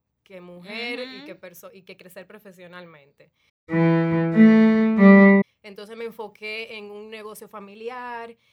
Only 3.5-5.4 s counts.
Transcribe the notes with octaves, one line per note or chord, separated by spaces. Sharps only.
E3
A3
G3